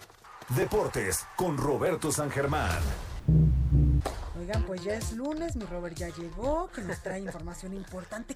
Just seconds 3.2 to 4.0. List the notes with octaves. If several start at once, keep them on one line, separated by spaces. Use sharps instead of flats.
C2 A#2 D#3
C2 A#2 D3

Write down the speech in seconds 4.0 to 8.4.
Oigan, pues ya es lunes, mi Robert ya llegó, que nos trae información importante.